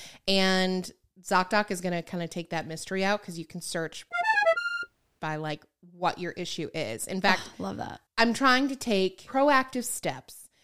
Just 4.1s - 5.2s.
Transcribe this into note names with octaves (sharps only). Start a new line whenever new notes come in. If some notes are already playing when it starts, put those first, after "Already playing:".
F5
A5
G#5
E5
F6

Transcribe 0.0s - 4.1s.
and ZocDoc is going to kind of take that mystery out because you can search